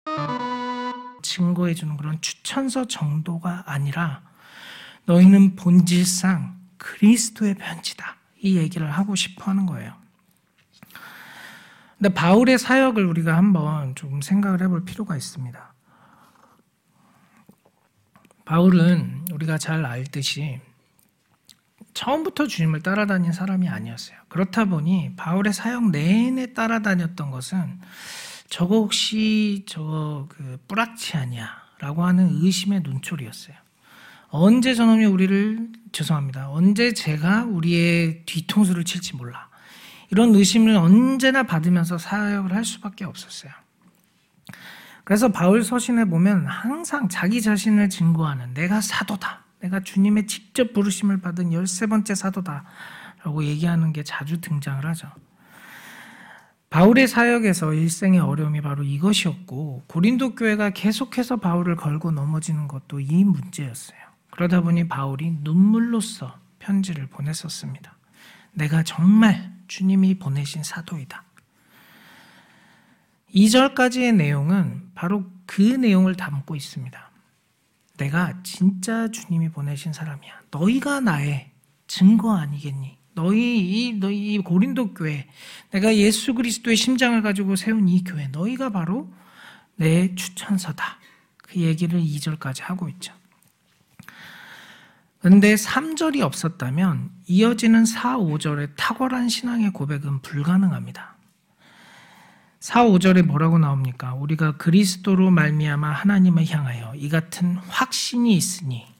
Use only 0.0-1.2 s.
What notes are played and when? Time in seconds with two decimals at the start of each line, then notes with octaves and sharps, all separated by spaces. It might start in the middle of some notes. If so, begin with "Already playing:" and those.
0.07 D#4
0.17 D3
0.28 B3
0.39 B3